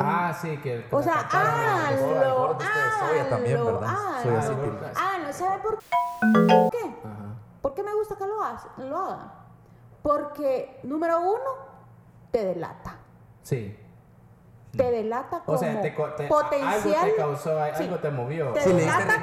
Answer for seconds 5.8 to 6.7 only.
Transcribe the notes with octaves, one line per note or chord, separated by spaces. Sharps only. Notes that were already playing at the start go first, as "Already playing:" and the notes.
F5 B5
A3
F3 G#4 B4
A4 C5 D5 F#5 A5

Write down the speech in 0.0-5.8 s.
Ah, sí, que. o sea, hazlo, gordo este también, ¿verdad? hazlo. Soya City. Hazlo. ¿Sabe por